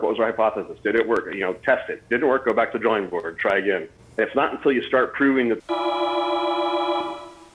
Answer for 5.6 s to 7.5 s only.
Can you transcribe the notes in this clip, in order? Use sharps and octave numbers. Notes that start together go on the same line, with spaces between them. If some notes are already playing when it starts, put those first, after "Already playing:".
E4 F4 D5 G#5 B5